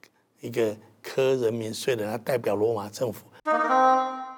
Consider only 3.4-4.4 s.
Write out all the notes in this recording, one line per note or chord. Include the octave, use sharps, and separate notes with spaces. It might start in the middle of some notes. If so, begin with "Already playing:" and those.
D#4
A#3
D#4
A#4
C4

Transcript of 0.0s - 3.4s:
一个科人民税的，他代表罗马政府